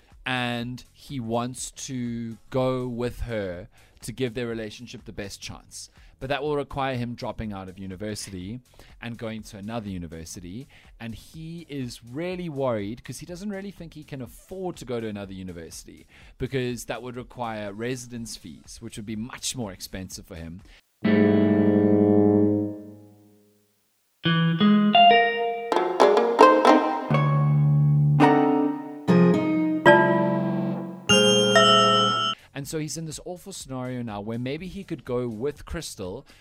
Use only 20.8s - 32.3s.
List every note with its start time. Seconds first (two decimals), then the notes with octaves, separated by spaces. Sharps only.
21.05 G#2 G3 A3 E4
24.25 E3
24.61 G#3
24.95 F5
25.11 A#4
25.72 F3 F#3
26.00 F#3 G#3 D5
26.17 A#3
26.39 D#4 A#4 C5
26.65 B3 C4 D#4
27.10 D2 C#5
28.20 C4 D4 D#4 A4 F#5 A#5
29.08 C3 F3 G#4 A#4
29.34 D#4
29.86 C#3 F#3 G#3 E4 F4 D5 A5
31.09 A#2 G3 A3 G#4 C5 F6 F7
31.55 E5 E6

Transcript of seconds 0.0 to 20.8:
And he wants to go with her to give their relationship the best chance. But that will require him dropping out of university and going to another university. And he is really worried because he doesn't really think he can afford to go to another university because that would require residence fees, which would be much more expensive for him.